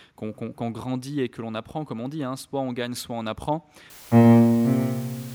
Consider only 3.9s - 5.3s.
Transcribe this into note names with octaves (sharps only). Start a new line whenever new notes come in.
A#2
C3